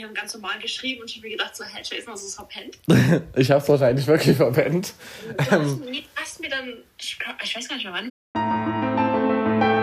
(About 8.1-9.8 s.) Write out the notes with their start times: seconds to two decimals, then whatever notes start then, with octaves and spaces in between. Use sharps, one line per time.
8.35 A2 A#5
8.51 A2
8.66 A2
8.82 C4
8.97 C4 A5
9.14 A3
9.29 A3
9.46 A2
9.61 A3 G5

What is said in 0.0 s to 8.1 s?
haben ganz normal geschrieben und ich habe mir gedacht, so, hä, Jason, hast du es verpennt? Ich hab's wahrscheinlich wirklich verpennt. Du hast, nee, du hast mir dann, ich ich weiß gar nicht mehr, wann du